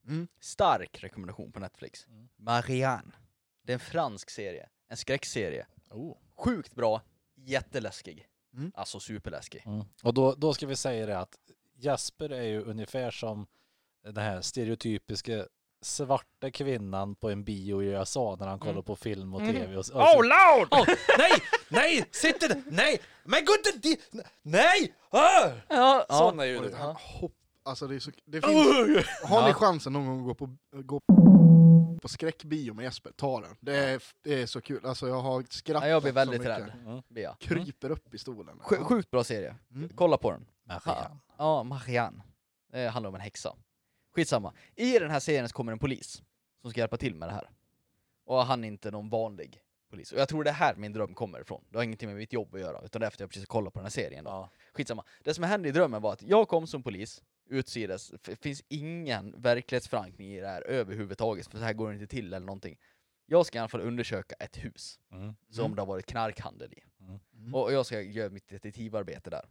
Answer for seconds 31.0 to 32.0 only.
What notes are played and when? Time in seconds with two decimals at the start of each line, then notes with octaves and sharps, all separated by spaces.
31.09 F3
31.18 E3
31.26 F#3
31.35 E3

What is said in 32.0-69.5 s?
på skräckbio med Jesper, ta den. Det är, det är så kul, alltså jag har skrattat Ja, jag blir så väldigt mycket. rädd. Mm. Kryper upp i stolen. Sj- Sjukt bra serie. Mm. Kolla på den. Marianne. Ja, Marianne. Det handlar om en häxa. Skitsamma. I den här serien så kommer en polis som ska hjälpa till med det här. Och han är inte någon vanlig polis. Och jag tror det är här min dröm kommer ifrån. Det har ingenting med mitt jobb att göra, utan det är efter jag precis kollat på den här serien. Då. Ja. Skitsamma. Det som hände i drömmen var att jag kom som polis, utsides, f- finns ingen verklighetsförankring i det här överhuvudtaget, för så här går det inte till eller någonting. Jag ska i alla fall undersöka ett hus Mm. som det har varit knarkhandel i. Mm. Och jag ska göra mitt detektivarbete där.